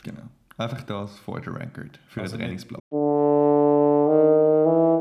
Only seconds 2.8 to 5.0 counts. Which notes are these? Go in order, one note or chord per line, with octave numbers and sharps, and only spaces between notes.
D3
D#3
E3